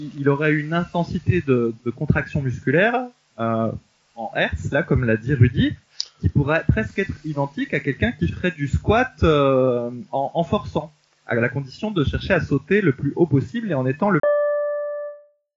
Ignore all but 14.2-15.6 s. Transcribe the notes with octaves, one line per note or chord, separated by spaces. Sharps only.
D5